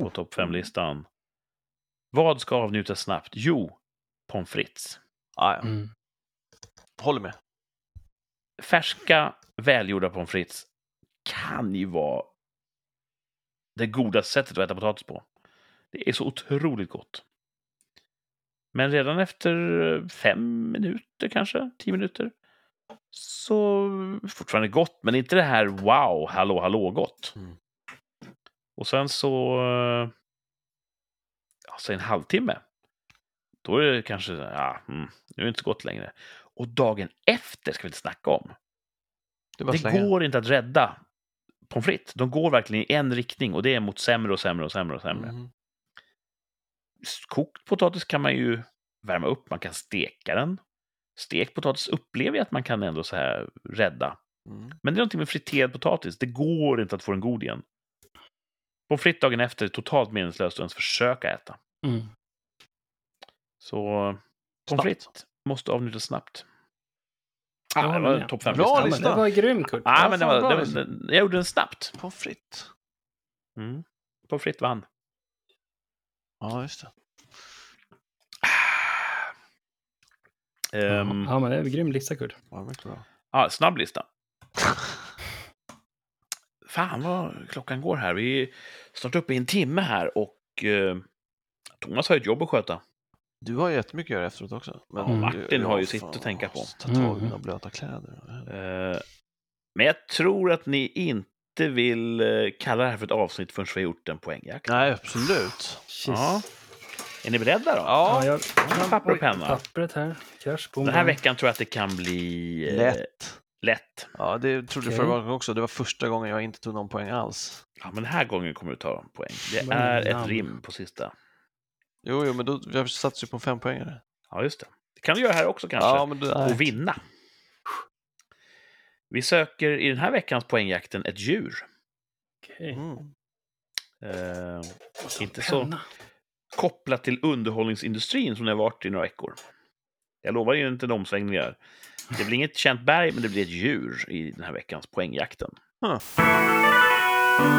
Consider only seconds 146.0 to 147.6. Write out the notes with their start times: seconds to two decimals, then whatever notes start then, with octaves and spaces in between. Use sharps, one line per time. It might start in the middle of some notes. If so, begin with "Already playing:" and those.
146.18 E3 A3 E4 A4
146.34 F#4
146.49 A4
146.63 D5
146.72 B4
146.81 A4
146.90 F#4 B4
147.39 D3 B3 D4